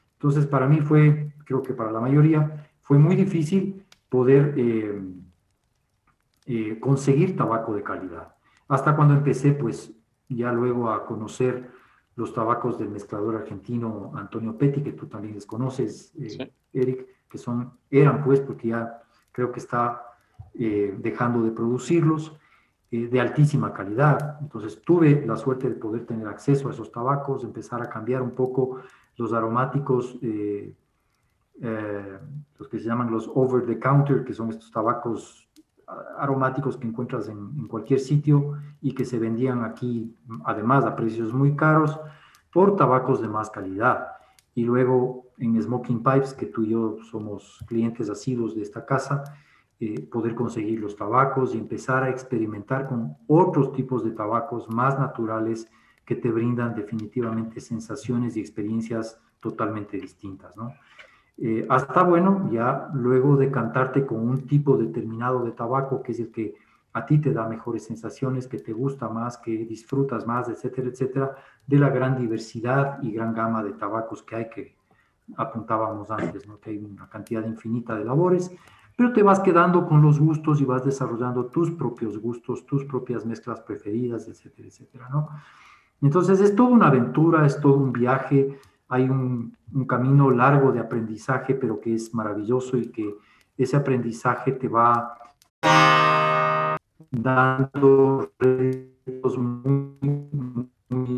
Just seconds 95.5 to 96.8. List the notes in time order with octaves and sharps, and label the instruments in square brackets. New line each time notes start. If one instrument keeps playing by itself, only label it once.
[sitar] C3 D#3 A#3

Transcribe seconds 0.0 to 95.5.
Entonces, para mí fue, creo que para la mayoría, fue muy difícil poder eh, eh, conseguir tabaco de calidad. Hasta cuando empecé, pues, ya luego a conocer los tabacos del mezclador argentino Antonio Petti, que tú también les conoces, eh, Eric, que son, eran pues, porque ya creo que está dejando de producirlos, eh, de altísima calidad. Entonces tuve la suerte de poder tener acceso a esos tabacos, empezar a cambiar un poco los aromáticos, los que se llaman los over the counter, que son estos tabacos aromáticos que encuentras en, cualquier sitio y que se vendían aquí, además a precios muy caros, por tabacos de más calidad. Y luego en Smoking Pipes, que tú y yo somos clientes asiduos de esta casa, eh, poder conseguir los tabacos y empezar a experimentar con otros tipos de tabacos más naturales que te brindan definitivamente sensaciones y experiencias totalmente distintas, ¿no? Eh, hasta bueno, ya luego de cantarte con un tipo determinado de tabaco, que es el que a ti te da mejores sensaciones, que te gusta más, que disfrutas más, etcétera, etcétera, de la gran diversidad y gran gama de tabacos que hay, que apuntábamos antes, ¿no? que hay una cantidad infinita de labores, pero te vas quedando con los gustos y vas desarrollando tus propios gustos, tus propias mezclas preferidas, etcétera, etcétera, ¿no? Entonces es toda una aventura, es todo un viaje, hay un, camino largo de aprendizaje, pero que es maravilloso y que ese aprendizaje te va